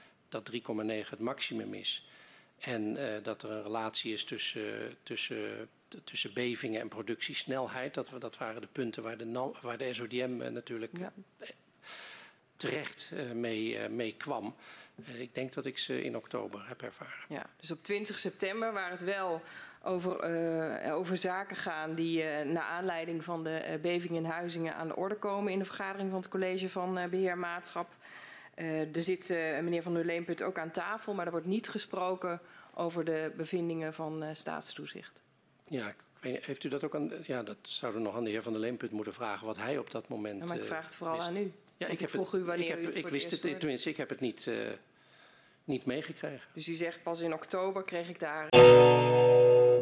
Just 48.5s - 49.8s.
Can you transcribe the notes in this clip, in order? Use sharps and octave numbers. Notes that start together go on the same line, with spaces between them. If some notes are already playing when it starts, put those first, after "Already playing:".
B2 D3 D#4